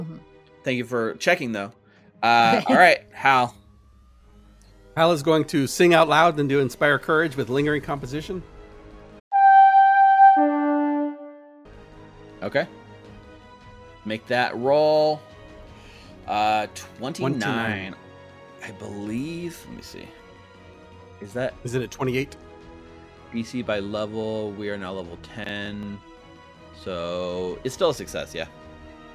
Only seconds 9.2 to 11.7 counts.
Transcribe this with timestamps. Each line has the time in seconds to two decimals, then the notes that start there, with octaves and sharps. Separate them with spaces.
9.34 G5
10.37 D4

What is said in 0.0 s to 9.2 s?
Mhm. Thank you for checking, though. Uh, all right, Hal. Hal is going to sing out loud and do inspire courage with lingering composition.